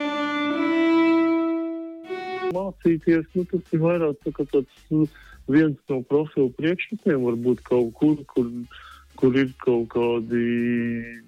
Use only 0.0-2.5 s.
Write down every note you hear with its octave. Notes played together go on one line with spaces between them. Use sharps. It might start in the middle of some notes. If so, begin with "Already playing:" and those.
Already playing: D4
E4
F#4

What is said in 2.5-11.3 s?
mācīties, nu, tas ir vairāk tā, tāds nu, viens no profilu priekšmetiem, varbūt kaut kur, kur, kur ir kaut kādi